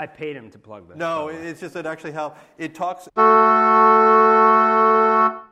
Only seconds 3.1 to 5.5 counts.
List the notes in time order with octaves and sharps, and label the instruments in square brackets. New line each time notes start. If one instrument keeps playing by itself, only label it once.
[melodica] A3 F#4 A4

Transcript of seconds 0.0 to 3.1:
I, paid him to plug this. No, it's just that actually how it talks.